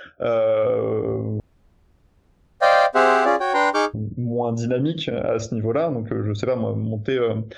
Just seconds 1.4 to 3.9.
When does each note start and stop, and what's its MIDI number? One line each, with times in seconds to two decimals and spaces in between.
2.62 2.86 72
2.62 2.86 74
2.62 2.86 75
2.62 2.86 77
2.62 2.86 79
2.95 3.24 60
2.95 3.24 67
2.95 3.24 68
2.95 3.24 72
2.95 3.24 76
2.95 3.24 78
3.25 3.36 61
3.25 3.36 65
3.25 3.36 68
3.25 3.36 74
3.40 3.53 66
3.40 3.53 73
3.40 3.53 79
3.54 3.69 62
3.54 3.69 71
3.54 3.69 79
3.54 3.69 82
3.54 3.69 84
3.74 3.85 63
3.74 3.85 68
3.74 3.85 85
3.74 3.85 86
3.74 3.85 89
3.74 3.85 91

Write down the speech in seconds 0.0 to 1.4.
euh,